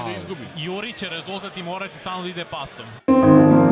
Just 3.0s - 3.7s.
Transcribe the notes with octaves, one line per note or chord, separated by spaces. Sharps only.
C4
G#1
F3
A#3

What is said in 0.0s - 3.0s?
da izgubi. Juri će rezultat i morat će stalno da ide pasom.